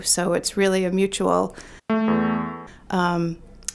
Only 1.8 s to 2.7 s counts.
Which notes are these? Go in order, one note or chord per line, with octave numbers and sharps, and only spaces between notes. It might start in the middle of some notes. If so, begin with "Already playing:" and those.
A3
E2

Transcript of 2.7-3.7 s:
um,